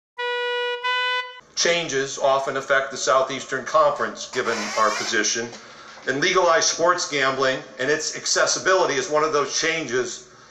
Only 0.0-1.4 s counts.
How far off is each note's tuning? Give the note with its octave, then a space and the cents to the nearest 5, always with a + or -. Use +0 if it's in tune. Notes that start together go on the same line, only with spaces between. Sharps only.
B4 -25
B4 +20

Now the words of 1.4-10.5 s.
changes often affect the Southeastern Conference, given our position. And legalized sports gambling and its accessibility is one of those changes